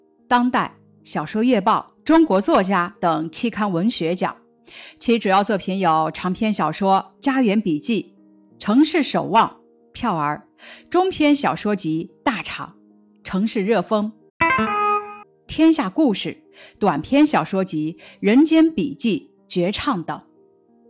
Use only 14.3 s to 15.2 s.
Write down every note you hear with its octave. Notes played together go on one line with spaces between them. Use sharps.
E4
C5
A3
G#4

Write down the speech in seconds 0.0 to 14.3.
《当代小说月报》《中国作家》等期刊文学奖。其主要作品有长篇小说《家园笔记》《城市守望》《票儿》，中篇小说集《大厂》《城市热风》